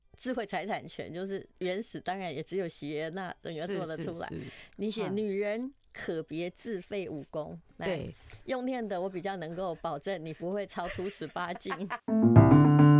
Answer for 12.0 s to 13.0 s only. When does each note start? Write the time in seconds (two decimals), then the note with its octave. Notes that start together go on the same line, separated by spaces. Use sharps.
12.08 A3
12.22 A#2
12.36 C2
12.51 D3
12.64 D3
12.79 D3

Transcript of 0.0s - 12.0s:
智慧财产权 就是原始，当然也只有席耶娜整个做得出来。你写女人可别自废武功，对，用念的我比较能够保证你不会超出十八禁。